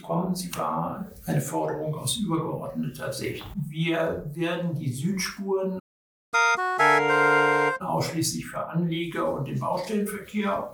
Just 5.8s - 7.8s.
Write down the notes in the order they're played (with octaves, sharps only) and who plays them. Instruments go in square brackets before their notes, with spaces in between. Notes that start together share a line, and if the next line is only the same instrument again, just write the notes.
[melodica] A#4 F5 D#6
F#4
[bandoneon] D3 A#4 F5 [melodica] A4 E5 G#5
[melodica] C5